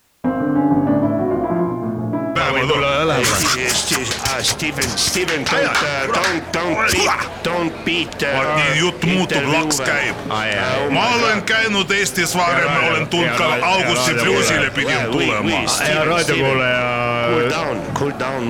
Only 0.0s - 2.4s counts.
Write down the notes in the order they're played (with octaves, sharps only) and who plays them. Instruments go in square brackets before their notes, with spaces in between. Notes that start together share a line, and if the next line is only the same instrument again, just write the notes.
[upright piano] G#1 C4
D3
G2 C#4
G1
A2 D4
A1 E4
G#1 F#4
G#1 F4
E4
F3 F4
B1
A2
A#1
C#3 E4